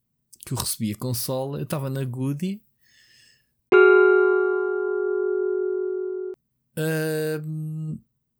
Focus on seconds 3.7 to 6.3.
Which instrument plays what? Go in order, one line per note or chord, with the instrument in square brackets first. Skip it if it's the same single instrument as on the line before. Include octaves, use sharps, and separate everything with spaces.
[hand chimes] F#4 G#4 F6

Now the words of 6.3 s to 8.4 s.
um,